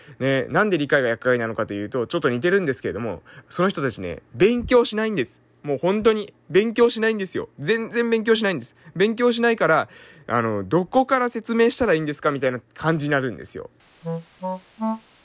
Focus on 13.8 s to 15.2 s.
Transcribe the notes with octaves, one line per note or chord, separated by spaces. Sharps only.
E3
F#3
A3